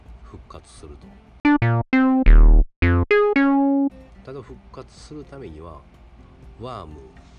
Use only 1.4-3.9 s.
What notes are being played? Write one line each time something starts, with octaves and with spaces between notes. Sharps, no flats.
D4
A#2
C4
D#1
F2
G#4
C#4